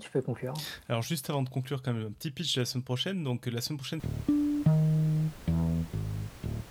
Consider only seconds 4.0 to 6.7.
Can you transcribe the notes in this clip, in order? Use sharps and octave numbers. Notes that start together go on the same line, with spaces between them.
D1
D4
D#3
E2
G#1
D1